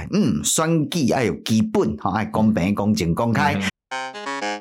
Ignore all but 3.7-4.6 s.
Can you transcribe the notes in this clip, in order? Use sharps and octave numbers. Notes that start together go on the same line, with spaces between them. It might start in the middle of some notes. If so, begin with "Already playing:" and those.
C3
G#3
C#3
G#2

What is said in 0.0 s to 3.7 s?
嗯，选举爱有基本，吼，爱公平、公正、公开。